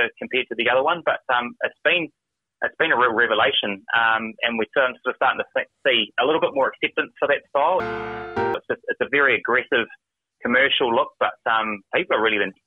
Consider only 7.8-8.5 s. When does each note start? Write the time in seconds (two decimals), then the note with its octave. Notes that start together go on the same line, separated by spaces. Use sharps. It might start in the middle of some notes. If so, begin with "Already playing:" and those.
Already playing: C2 A#2 F4 A4
8.36 A#2 G4 A#4